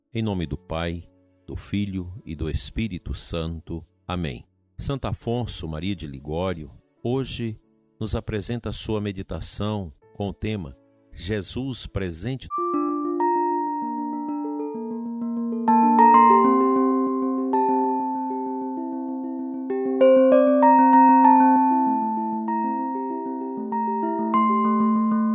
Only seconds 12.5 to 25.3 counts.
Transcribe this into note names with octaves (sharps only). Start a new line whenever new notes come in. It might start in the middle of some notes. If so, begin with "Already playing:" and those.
Already playing: D6
F4
D4
D4
F4
F4 A#5
D4
D4
D4
A#3
D4
D4
D4
A4
A4
A#3
A#3
A#3
A#3
A#3
A4
A#3 A5
D4
A4 A#5
A#3 C6
G4
C4
G4
C4
G4
C4
C4
G4
G4 A5
C4
C4
C4
C4
G4
C4
C4
E4
C4
C4
E4
C4
C4
G4
C4
C4 C5
C4
C4 D5
C4
C4 A#5
C4
C4 A#5
C4
C4 A5
C4
C4
E4
A3
A3
E4
A3
E4 A#5
C4
C4
G4
E4
C4
G4
A3
A3 A#5
G4
E4
A3
A3 C6
G4
A3
A3
A3
A3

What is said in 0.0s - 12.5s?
em nome do Pai, do Filho e do Espírito Santo. Amém. Santo Afonso Maria de Ligório, hoje nos apresenta a sua meditação com o tema Jesus presente